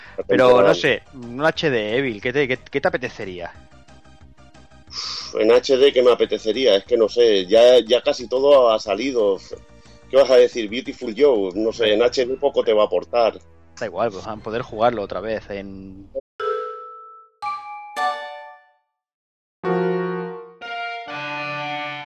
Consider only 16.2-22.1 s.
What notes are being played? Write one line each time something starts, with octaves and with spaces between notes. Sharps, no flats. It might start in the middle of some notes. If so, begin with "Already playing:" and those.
G#4 A4 B4 E6
G#5 D6 D7
D5 F#5 A5 A6
F3 F#4 A#4
A#4 F5
D4 F#5 A5